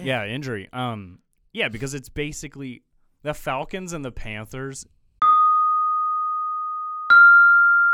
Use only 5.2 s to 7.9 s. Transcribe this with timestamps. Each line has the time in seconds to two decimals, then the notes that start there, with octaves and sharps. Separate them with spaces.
5.22 D#6
7.10 F6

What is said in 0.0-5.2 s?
yeah, injury. Um, yeah, because it's basically the Falcons and the Panthers,